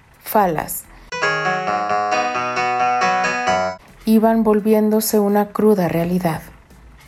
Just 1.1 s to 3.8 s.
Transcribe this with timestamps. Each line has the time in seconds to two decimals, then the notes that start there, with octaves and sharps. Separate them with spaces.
1.12 B4
1.22 D#3 G#4 C#5
1.45 F#3
1.67 G#2
1.90 G#2
2.12 B3 D#4
2.35 B2
2.56 B3 F#4
2.80 B2
3.01 F#3 F#4 B4
3.24 B3 D#5 G#5
3.47 F#2 F#5 B5